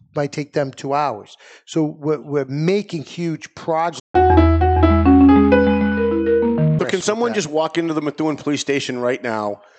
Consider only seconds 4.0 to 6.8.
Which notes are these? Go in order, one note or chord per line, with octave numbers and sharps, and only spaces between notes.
E2 F#4
E2
E4
E2
E2 F#4
E2
E4
G#3
C#4 F#4
C#4
G#4
G#3
G#3 B4
G#3
G#3
A#4
E4
A#4
A#3
D#3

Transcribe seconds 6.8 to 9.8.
So can someone just walk into the Methuen police station right now?